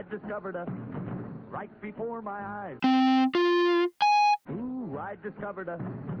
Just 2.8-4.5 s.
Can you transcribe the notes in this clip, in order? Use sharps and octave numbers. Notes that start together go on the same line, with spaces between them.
C4
F4
G#5